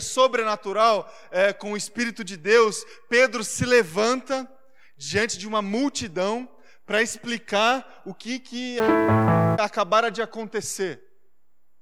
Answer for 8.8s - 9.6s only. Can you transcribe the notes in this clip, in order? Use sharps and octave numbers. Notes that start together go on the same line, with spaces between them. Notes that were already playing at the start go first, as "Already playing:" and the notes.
Already playing: A3
E4
A2
E3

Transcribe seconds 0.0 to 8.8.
sobrenatural é, com o Espírito de Deus, Pedro se levanta diante de uma multidão para explicar o que, que